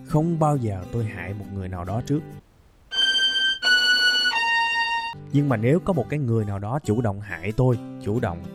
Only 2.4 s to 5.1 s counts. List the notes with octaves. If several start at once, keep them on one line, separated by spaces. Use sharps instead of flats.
G6
F#6
A#5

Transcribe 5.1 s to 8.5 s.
Nhưng mà nếu có một cái người nào đó chủ động hại tôi, chủ động